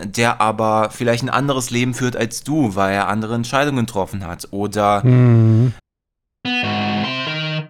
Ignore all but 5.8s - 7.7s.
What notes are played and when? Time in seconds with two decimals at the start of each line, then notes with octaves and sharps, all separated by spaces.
6.45 B3
6.63 G#2 F#4
7.04 C3 C6
7.27 D#3 A#4